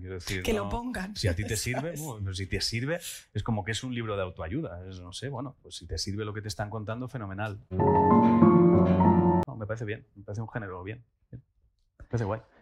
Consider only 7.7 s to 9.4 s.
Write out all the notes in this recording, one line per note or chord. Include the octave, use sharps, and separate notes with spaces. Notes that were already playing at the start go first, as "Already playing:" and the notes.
Already playing: F#2
C#3 F#3 A5
A#5
A5
A#2 C6
F3 C#6
F#2
A#5
F3 A5